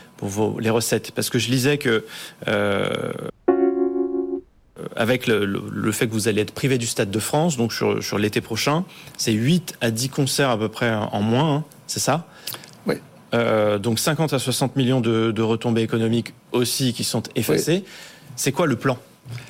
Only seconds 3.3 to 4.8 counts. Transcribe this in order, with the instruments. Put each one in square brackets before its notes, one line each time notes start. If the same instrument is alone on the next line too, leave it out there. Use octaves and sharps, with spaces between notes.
[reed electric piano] C#4 F4 F#4